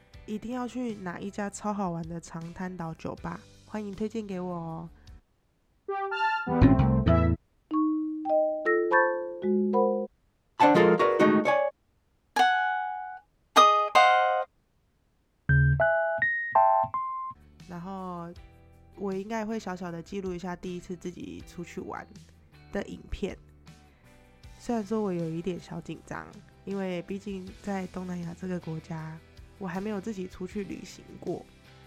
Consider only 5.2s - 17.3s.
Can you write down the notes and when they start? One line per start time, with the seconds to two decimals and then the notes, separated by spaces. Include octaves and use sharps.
5.88 G4
6.11 A5 F6
6.46 E2 G3 B3
6.61 G#1 A#2 A3 C4 C#4
6.78 C2
7.06 E2 A2 E3 E4 E5
7.71 D#4 C#6
8.25 D#5 G5
8.65 F4 A4 E6 A#6
8.91 C5 A5 B5 C#6 G6 A6
9.42 G#3 F#4
9.73 A#4 C5 F#5 B5
10.60 D4 C5 F#5 A5 B5
10.75 F3 G#3 F4 A4 A#4
10.99 F#4 G#4 A#4 B4 D5
11.20 G#3 A3 D#4 F#4
11.45 C#5 D5 G#5
12.36 F#5 G#5
13.56 G#4 D#5 D#6
13.95 C5 D#5 F5 F#5
15.49 D#2 C#3 G6
15.80 E5 G#5 F#6
16.22 A#6
16.55 E5 G5 A5 C6
16.94 C6